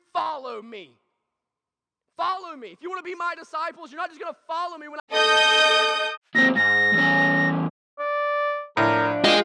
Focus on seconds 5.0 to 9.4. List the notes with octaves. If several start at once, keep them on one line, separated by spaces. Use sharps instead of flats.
A4 D#5 D#6 G6
D#2 C4 A#6
G#2 A#6
E2 C#4
D5
A2 F3 D4 A#4
C3 A#3 D4 F4 G#4 D#5 G5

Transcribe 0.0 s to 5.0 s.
Follow me. Follow me. If you want to be my disciples, you're not just going to follow me when